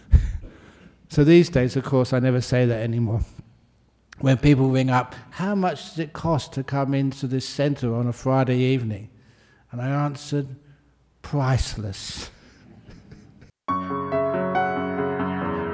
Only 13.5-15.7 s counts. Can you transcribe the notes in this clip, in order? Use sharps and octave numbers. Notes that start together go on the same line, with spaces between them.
F#2 C#6
C#3
C#3 E5
F#3
F#3 F#5
F#2
C#3
F#2
E2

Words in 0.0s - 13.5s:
so these days, of course, I never say that anymore. When people ring up, how much does it cost to come into this centre on a Friday evening? And I answered, priceless.